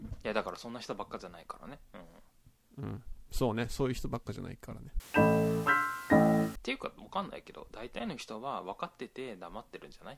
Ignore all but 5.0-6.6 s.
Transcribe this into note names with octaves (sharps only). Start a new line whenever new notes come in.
A1 A3 B5 G6 E7
C6 E6 F6 G6 B6
A1 A2 A#6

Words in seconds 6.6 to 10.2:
ていうか分かんないけど大体の人は分かってて黙ってるんじゃない？